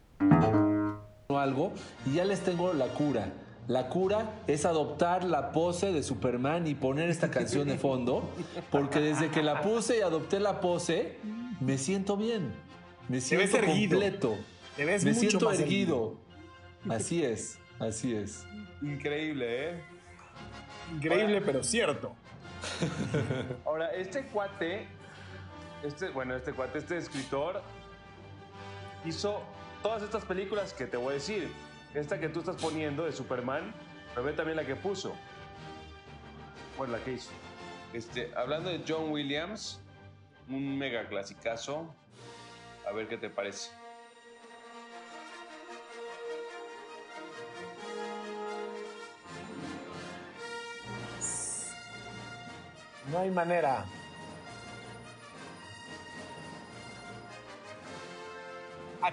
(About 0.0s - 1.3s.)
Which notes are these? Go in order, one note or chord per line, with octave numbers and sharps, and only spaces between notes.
G2
E2
A2
G#2